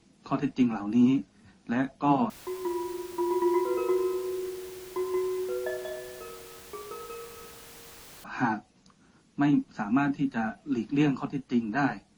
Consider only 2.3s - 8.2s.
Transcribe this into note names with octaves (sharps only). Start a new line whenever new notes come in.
F#4
F4
F4
F#4
F4
F#4
B4
A#4
F#4
F#4
F#4
B4
D#5
D#5
A#4
G#4
A#4
A#4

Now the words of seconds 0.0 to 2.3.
ข้อเท็จจริงเหล่านี้และก็